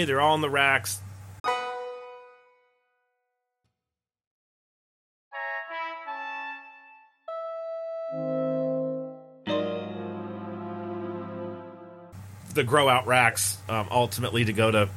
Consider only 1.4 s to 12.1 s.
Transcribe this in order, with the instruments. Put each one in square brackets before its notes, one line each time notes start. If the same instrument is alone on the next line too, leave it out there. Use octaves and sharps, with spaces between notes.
[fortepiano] B4 F#5 D#6
[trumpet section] C#5 E5 G#5 A#5
E4
C#4 A5
[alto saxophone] E5
[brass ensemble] D#3 C4
[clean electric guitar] G#2 F#3 D#5 [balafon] D#4 D5 C6 [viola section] F4 A#4
[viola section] F3 C4 E4